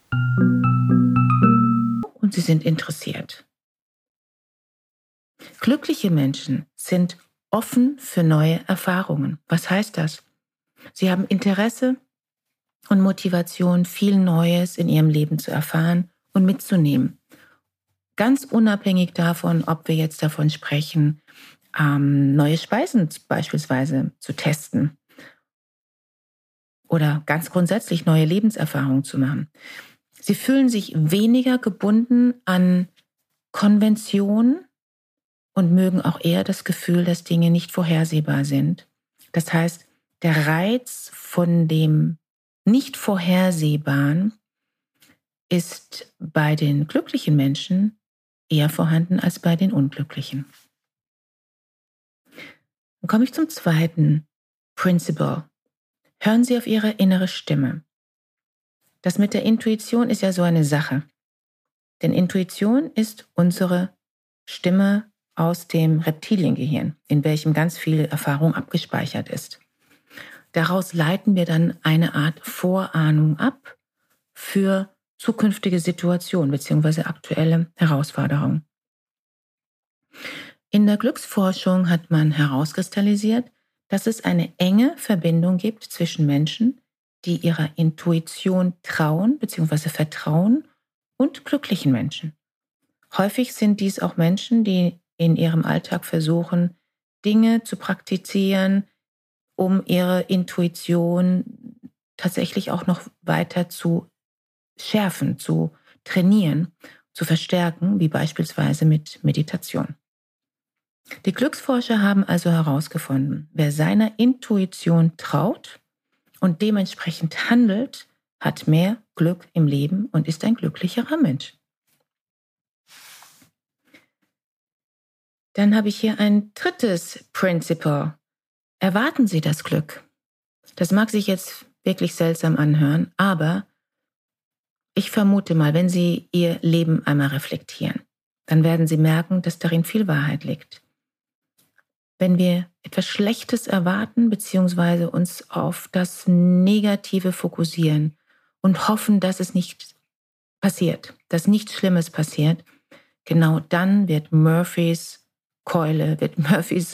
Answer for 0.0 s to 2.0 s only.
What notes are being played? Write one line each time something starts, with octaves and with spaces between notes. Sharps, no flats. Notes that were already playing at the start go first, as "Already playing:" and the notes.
B2 F6
F#3 B3
B2 E6
F#3 B3
B2 E6
D#6
G3 A#3 E6